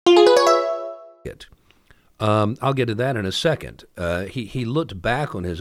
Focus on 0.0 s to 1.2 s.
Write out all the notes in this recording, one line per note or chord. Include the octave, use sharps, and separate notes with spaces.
F4
G#4
B4
C#5
E5